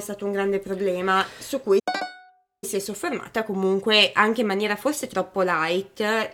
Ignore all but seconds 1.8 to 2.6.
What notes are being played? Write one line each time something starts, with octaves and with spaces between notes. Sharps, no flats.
F#5
G4
F#5